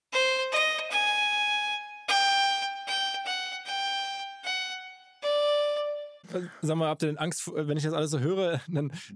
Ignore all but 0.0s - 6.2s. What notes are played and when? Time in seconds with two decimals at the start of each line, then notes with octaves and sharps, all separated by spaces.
0.12 C5
0.52 D#5
0.91 G#5
2.08 G5
2.87 G5
3.26 F#5
3.65 G5
4.44 F#5
5.22 D5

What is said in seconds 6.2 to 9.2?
Sag mal, habt ihr denn Angst, vor- wenn ich das alles so höre, dann